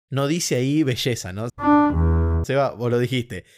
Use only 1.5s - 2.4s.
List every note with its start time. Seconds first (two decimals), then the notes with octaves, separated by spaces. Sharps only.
1.60 D4
1.94 E2